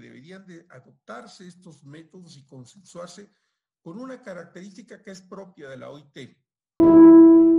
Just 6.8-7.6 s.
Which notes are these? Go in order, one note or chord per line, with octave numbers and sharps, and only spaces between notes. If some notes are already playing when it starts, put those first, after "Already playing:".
Already playing: G#2 F3 A#3 E4